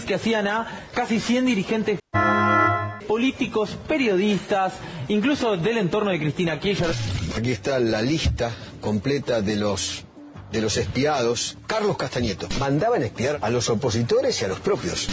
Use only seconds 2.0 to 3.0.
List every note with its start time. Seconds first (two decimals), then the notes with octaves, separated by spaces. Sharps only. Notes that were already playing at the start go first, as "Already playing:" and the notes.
2.14 G#2 F4 E5